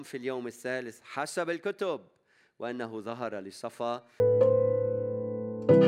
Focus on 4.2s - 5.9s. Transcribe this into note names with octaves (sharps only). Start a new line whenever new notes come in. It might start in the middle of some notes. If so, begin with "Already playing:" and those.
Already playing: A2 A4 B4
C5
C3 E3 G3 B4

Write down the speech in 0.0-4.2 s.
في اليوم الثالث حسب الكتب وأنه ظهر لصفا